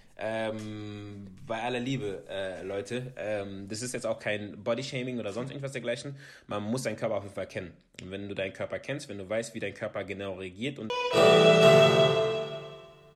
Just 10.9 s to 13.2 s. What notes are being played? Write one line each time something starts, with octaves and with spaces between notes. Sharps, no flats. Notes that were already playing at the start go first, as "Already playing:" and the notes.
Already playing: B4
B1 A2 E3 G3 B3 E5
D2 C3 F3 A3